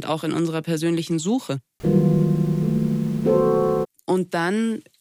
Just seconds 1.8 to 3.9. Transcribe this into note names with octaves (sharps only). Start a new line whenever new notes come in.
D#3 E3 F#3 G3 A#3 F4
A3
B3 F#4 A4 C5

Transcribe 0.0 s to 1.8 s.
auch in unserer persönlichen Suche.